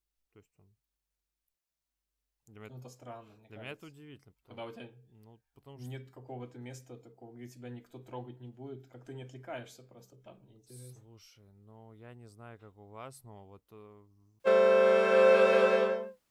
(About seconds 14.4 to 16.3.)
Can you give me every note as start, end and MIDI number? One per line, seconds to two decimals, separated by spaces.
14.46 16.08 55
14.46 16.08 57
14.46 16.08 72